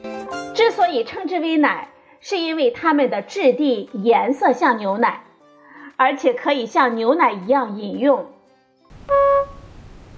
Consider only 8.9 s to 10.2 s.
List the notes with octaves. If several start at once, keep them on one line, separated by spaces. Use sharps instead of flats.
C#5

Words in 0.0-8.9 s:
之所以称之为奶。是因为它们的质地、颜色像牛奶，而且可以像牛奶一样饮用。